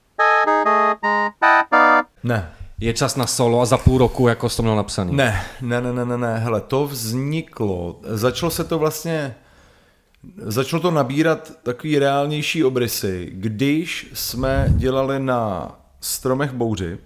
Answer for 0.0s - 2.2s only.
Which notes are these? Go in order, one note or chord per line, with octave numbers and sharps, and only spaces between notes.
A4 D#5 G#5
D#4 G#4
A3 G#4 D#5
G#3 A#5
E4 D#5 F#5 G5 A5
B3 D#4 D5 F5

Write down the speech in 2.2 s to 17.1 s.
Ne. Je čas na solo a za půl roku jako to měl napsaný? Ne, ne, ne, ne, ne, ne, hele, to vzniklo, začalo se to vlastně, začalo to nabírat takový reálnější obrysy, když jsme dělali na stromech bouři.